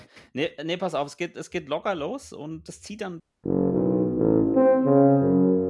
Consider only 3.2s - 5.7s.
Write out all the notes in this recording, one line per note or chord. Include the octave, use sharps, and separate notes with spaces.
F#1
B1
A1
C4
C#3
F#2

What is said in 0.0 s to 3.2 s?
Hm. Nee, nee, pass auf, es geht, es geht locker los und das zieht dann ein